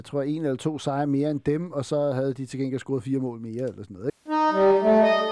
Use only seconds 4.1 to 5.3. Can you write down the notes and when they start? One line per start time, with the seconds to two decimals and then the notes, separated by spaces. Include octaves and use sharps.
4.28 D#4
4.51 G3
4.81 A3
5.02 D#5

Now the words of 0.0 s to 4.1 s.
tror jeg, en eller to sejre mere end dem, og så havde de til gengæld scoret fire mål mere, eller sådan noget.